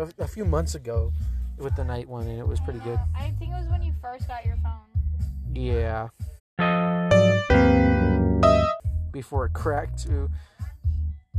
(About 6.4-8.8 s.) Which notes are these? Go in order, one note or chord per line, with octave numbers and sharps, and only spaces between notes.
F3 A4 D#5
G#2 F#3 D5
D2 G2 F3 A#3 C4 G4 B4
F#2
D#5 E5 D#6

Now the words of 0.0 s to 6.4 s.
a, a few months ago, with the night one, and it was pretty good. I think it was when you first got your phone. Yeah,